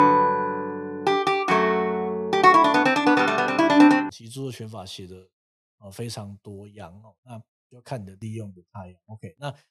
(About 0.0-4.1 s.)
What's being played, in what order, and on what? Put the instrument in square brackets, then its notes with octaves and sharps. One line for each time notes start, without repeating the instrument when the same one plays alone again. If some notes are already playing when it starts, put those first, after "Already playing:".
Already playing: [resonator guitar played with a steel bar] G2 D3 F#3 B4
G4
G4
F#2 F#3 A3 F#4
G4
F#4
E4
D4
B3
C4
D4
B3
B2 G3 B3
A3
B3
C4
E4
D4
C4
C4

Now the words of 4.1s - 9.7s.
其实著作权法写的啊非常多样哦。那就看你的利用的太阳。OK，那